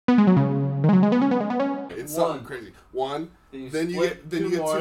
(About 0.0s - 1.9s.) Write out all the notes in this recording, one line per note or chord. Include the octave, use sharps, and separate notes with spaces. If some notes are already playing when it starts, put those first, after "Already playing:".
B3
G#3
F#3
C#3
D#3
G#3
F#3
G#3
B3
C#4
B3
G#3
B3
C#4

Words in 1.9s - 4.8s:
Right, it's one. something crazy. One. Then you Then you get- then two you get more.